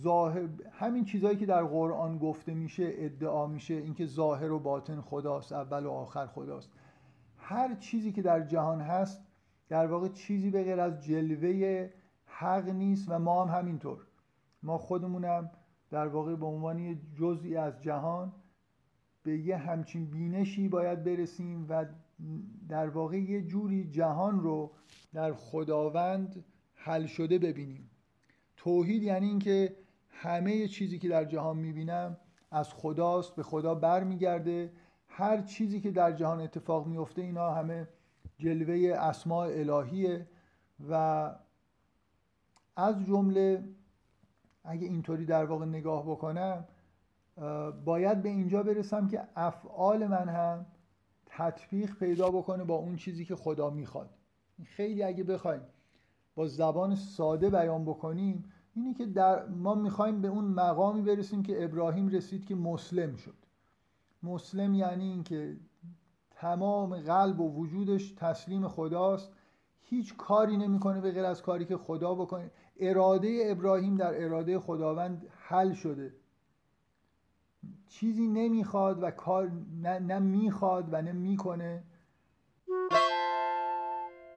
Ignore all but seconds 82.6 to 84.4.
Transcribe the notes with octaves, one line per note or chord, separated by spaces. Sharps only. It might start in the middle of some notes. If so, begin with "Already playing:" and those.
F#4
F4 C5 E5 C#6
A5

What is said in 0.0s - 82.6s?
ظاهر همین چیزهایی که در قرآن گفته میشه ادعا میشه اینکه ظاهر و باطن خداست اول و آخر خداست. هر چیزی که در جهان هست در واقع چیزی به غیر از جلوه حق نیست و ما هم همینطور. ما خودمونم در واقع به عنوان جزئی از جهان به یه همچین بینشی باید برسیم و در واقع یه جوری جهان رو در خداوند حل شده ببینیم. توحید یعنی اینکه همه چیزی که در جهان می‌بینم از خداست به خدا برمیگرده. هر چیزی که در جهان اتفاق میفته اینا همه جلوه اسماع الهیه و از جمله اگه اینطوری در واقع نگاه بکنم باید به اینجا برسم که افعال من هم تطبیق پیدا بکنه با اون چیزی که خدا می‌خواد. خیلی اگه بخوایم با زبان ساده بیان بکنیم اینی که در ما می‌خوایم به اون مقامی برسیم که ابراهیم رسید که مسلم شد. مسلم یعنی اینکه تمام قلب و وجودش تسلیم خداست. هیچ کاری نمی‌کنه به غیر از کاری که خدا بکنه. اراده ابراهیم در اراده خداوند حل شده. چیزی نمی‌خواد و کار نه, نه می‌خواد و نه می‌کنه